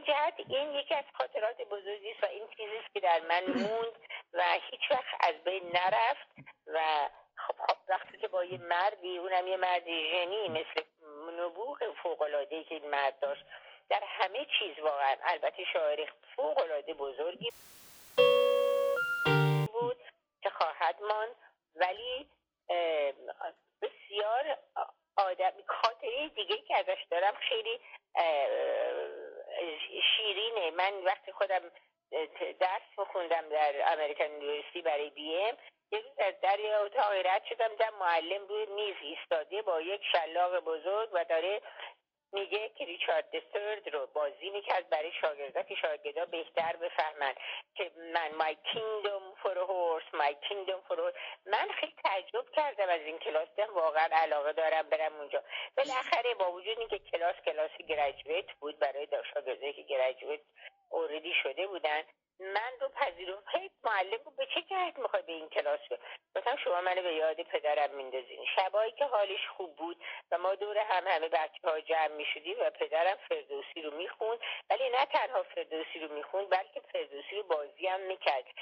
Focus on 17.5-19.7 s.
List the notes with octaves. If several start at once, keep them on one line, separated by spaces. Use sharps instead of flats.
B3 C#5
F6
D3 G4 A#4